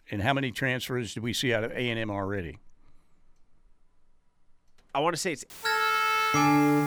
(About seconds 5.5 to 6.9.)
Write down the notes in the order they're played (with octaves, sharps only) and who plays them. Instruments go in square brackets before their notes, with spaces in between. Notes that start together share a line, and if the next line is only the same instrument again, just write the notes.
[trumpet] A4 [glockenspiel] F6 G#6 A#6
[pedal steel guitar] D3 [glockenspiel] G#5 D6 C7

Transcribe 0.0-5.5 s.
And how many transfers do we see out of A&M already? I want to say it's